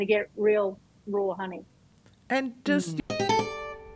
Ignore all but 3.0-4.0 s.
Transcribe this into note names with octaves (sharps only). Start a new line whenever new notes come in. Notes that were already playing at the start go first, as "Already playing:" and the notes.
D#5
G4
A4
D5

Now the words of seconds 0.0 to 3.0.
to get real raw honey. And does mm.